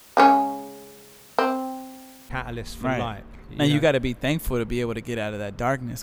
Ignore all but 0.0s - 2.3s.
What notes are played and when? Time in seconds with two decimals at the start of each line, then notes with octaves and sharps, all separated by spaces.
0.17 C#3 G#3 C#4
1.39 C4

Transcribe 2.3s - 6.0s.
catalyst for Right. light and you know? got to be thankful to be able to get out of that darkness